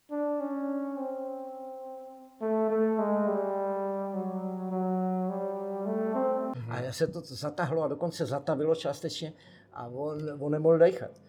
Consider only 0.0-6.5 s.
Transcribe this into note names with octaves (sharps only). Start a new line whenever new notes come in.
D4
C#4
C4
A3
A3
G#3
G3
F#3
F#3
G3
A3
C4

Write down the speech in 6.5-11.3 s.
A já se to zatahlo a dokonce zatavilo částečně a on, on nemohl dechat.